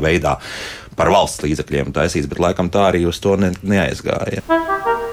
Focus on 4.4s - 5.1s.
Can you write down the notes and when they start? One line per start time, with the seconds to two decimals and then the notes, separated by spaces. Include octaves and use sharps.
4.50 E4
4.69 G4
4.86 A#4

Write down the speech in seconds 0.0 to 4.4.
veidā par valsts līdzekļiem taisīts, bet laikam tā arī uz to ne, neaizgāja.